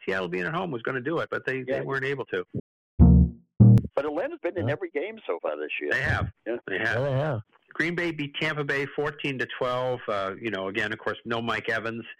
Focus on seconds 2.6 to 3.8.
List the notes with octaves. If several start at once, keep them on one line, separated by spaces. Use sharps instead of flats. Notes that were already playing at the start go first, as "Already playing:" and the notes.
D2 C3 F3 A#3
A#2 G3 A#3